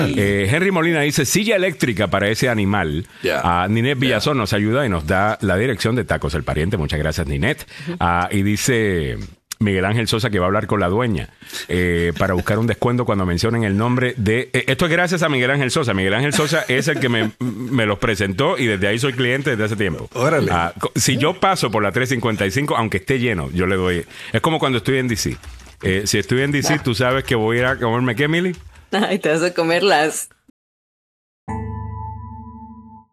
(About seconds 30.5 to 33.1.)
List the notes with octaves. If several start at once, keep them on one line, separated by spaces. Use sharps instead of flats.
D#2 G#2 A3 A#3 A5 B5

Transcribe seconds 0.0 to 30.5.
Eh, Henry Molina dice silla eléctrica para ese animal. Ya. Ah, Ninet Villazón nos ayuda y nos da la dirección de Tacos el Pariente. Muchas gracias, Ninet. Ah, y dice Miguel Ángel Sosa que va a hablar con la dueña eh, para buscar un descuento cuando mencionen el nombre de... eh, esto es gracias a Miguel Ángel Sosa. Miguel Ángel Sosa es el que me, me los presentó y desde ahí soy cliente desde hace tiempo. Órale. Ah, si yo paso por la 355, aunque esté lleno, yo le doy... Es como cuando estoy en DC. Eh, si estoy en DC, tú sabes que voy a ir a comerme qué, Mili? Ay, te vas a comer las.